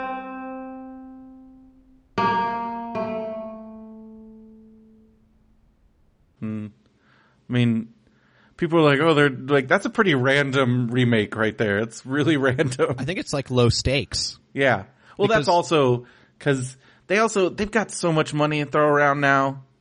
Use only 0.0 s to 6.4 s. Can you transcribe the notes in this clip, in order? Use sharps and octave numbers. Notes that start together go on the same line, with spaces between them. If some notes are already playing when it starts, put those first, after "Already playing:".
Already playing: C4
A#3
A3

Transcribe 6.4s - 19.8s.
And, I mean, people are like, oh, they're like that's a pretty random remake right there. It's really random. I think it's like low stakes. Yeah. Well, Because- that's also because they also they've got so much money to throw around now,